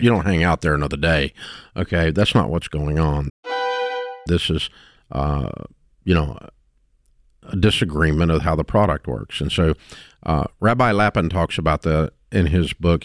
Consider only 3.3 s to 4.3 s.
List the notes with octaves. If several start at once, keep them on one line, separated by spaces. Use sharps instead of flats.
B4 G5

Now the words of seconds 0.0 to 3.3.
you don't hang out there another day. Okay, that's not what's going on.